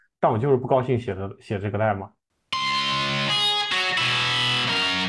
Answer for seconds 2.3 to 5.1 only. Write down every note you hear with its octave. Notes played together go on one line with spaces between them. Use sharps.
C#2 C6
G#4
F#3 F#4
B2 E4
F#2 A#4